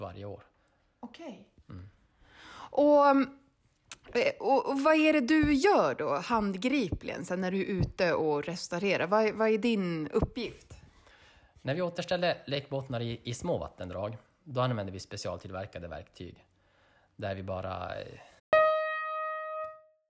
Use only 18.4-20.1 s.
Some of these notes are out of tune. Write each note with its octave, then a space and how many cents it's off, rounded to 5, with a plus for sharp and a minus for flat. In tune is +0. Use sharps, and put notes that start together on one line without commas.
D#5 +10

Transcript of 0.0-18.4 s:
varje år. Okej. Och, eh, och, och vad är det du gör då, handgripligen, sen när du är ute och restaurerar? Vad, är- vad är din uppgift? När vi återställer lekbottnar i, i små vattendrag, då använder vi specialtillverkade verktyg. Där vi bara eh,